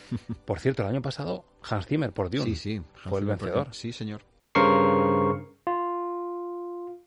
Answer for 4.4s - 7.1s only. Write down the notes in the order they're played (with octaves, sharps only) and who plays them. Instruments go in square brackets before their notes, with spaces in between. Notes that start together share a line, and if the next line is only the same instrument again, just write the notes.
[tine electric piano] G2 C#3 A#4 C5 C#6 C7
F4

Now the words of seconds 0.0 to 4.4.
Por cierto, el año pasado Hans Zimmer por Dune sí, sí, fue el vencedor. Sí, señor.